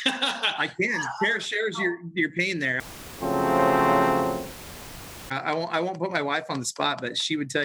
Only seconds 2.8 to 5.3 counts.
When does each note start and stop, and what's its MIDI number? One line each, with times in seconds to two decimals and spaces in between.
3.22 4.50 49
3.22 4.50 53
3.22 4.50 54
3.22 4.50 57
3.22 4.50 60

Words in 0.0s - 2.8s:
I can. Cherie shares your your pain there.